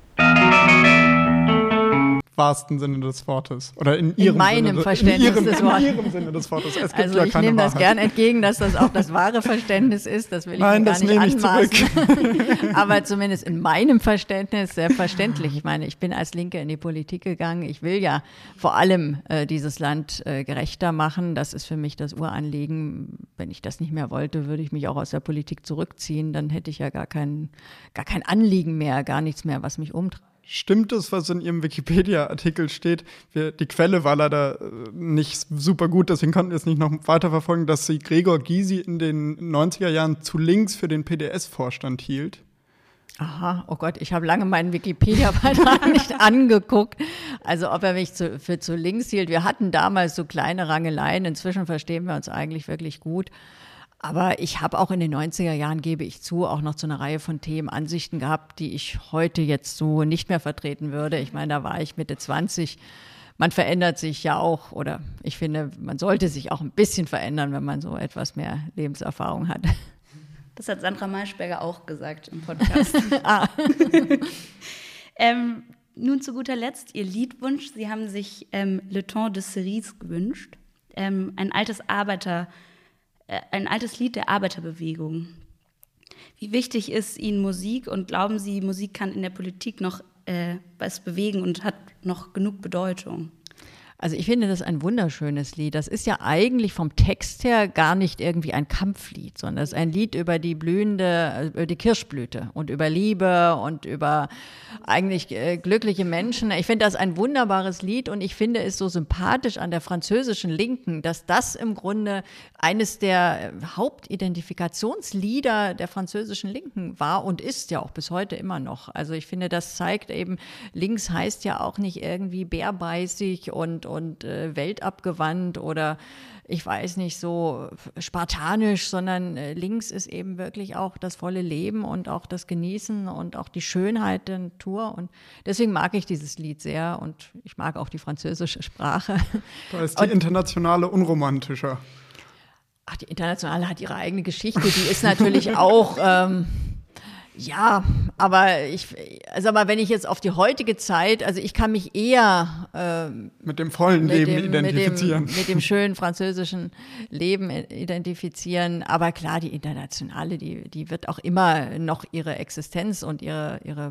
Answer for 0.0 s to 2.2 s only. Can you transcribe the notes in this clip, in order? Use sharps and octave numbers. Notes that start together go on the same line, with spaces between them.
E2 D#5 F5
D#5 F5
F#3
D5 E5
E2
C#5 D#5
E2 D5 E5
E2
E2
A3
A3
C#3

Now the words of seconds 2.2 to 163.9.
wahrsten Sinne des Wortes. Oder in Ihrem in meinem Sinne, Verständnis in ihrem, des Wortes. In Ihrem Sinne des Wortes. Es gibt also ja ich nehme das Wahrheit. gern entgegen, dass das auch das wahre Verständnis ist. Das will ich Nein, gar das nicht nehme ich anmaßen. Aber zumindest in meinem Verständnis selbstverständlich. Ich meine, ich bin als Linke in die Politik gegangen. Ich will ja vor allem äh, dieses Land äh, gerechter machen. Das ist für mich das Uranliegen. Wenn ich das nicht mehr wollte, würde ich mich auch aus der Politik zurückziehen. Dann hätte ich ja gar kein, gar kein Anliegen mehr, gar nichts mehr, was mich umtreibt. Stimmt es, was in Ihrem Wikipedia-Artikel steht? Wir, die Quelle war leider äh, nicht super gut, deswegen konnten wir es nicht noch weiterverfolgen, dass Sie Gregor Gysi in den 90er Jahren zu links für den PDS-Vorstand hielt. Aha, oh Gott, ich habe lange meinen Wikipedia-Beitrag nicht angeguckt. Also ob er mich zu, für zu links hielt. Wir hatten damals so kleine Rangeleien. Inzwischen verstehen wir uns eigentlich wirklich gut. Aber ich habe auch in den 90er Jahren, gebe ich zu, auch noch zu einer Reihe von Themen Ansichten gehabt, die ich heute jetzt so nicht mehr vertreten würde. Ich meine, da war ich Mitte 20. Man verändert sich ja auch, oder ich finde, man sollte sich auch ein bisschen verändern, wenn man so etwas mehr Lebenserfahrung hat. Das hat Sandra Maischberger auch gesagt im Podcast. ah. ähm, nun zu guter Letzt Ihr Liedwunsch. Sie haben sich ähm, Le Temps de Cerise gewünscht. Ähm, ein altes Arbeiter- ein altes Lied der Arbeiterbewegung. Wie wichtig ist Ihnen Musik und glauben Sie, Musik kann in der Politik noch äh, was bewegen und hat noch genug Bedeutung? Also ich finde das ein wunderschönes Lied. Das ist ja eigentlich vom Text her gar nicht irgendwie ein Kampflied, sondern es ist ein Lied über die blühende, über die Kirschblüte und über Liebe und über eigentlich äh, glückliche Menschen. Ich finde das ein wunderbares Lied und ich finde es so sympathisch an der französischen Linken, dass das im Grunde eines der Hauptidentifikationslieder der französischen Linken war und ist ja auch bis heute immer noch. Also ich finde, das zeigt eben, links heißt ja auch nicht irgendwie bärbeißig und und äh, weltabgewandt oder ich weiß nicht, so spartanisch, sondern äh, links ist eben wirklich auch das volle Leben und auch das Genießen und auch die Schönheit der Natur. Und deswegen mag ich dieses Lied sehr und ich mag auch die französische Sprache. Da ist die Und- internationale unromantischer. Ach, die Internationale hat ihre eigene Geschichte, die ist natürlich auch, ähm, ja, aber ich, also aber wenn ich jetzt auf die heutige Zeit, also ich kann mich eher ähm, Mit dem vollen mit Leben dem, identifizieren. Mit dem, mit dem schönen französischen Leben identifizieren. Aber klar, die internationale, die, die wird auch immer noch ihre Existenz und ihre, ihre